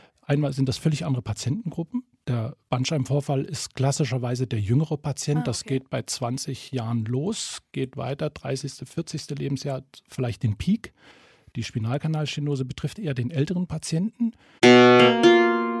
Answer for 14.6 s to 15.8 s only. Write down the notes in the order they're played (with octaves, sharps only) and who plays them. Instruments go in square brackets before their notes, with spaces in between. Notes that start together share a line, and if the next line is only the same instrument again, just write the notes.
[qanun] B2
A#3
F4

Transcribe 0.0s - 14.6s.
Einmal sind das völlig andere Patientengruppen. Der Bandscheibenvorfall ist klassischerweise der jüngere Patient. Ah, okay. Das geht bei 20 Jahren los, geht weiter, 30., 40. Lebensjahr vielleicht den Peak. Die Spinalkanalstenose betrifft eher den älteren Patienten.